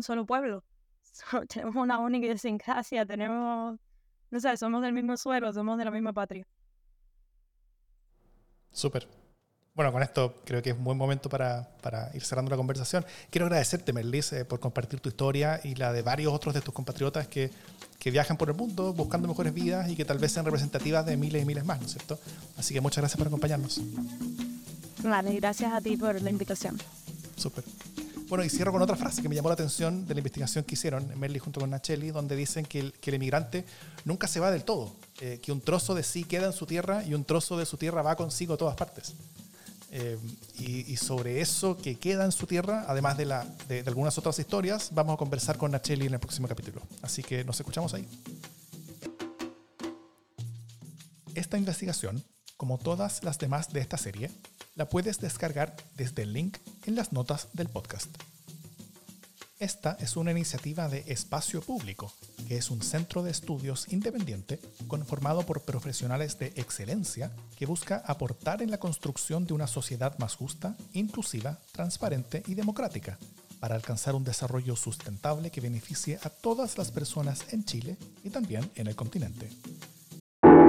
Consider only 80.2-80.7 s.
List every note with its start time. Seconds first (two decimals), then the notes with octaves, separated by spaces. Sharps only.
80.43 E2 E3 D4 F#4 A4